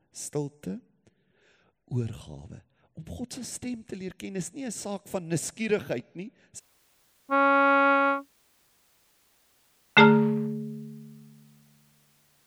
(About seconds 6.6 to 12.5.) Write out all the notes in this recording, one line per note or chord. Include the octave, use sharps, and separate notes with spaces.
C#4
D3 A3 G#4 A5 A#5 F6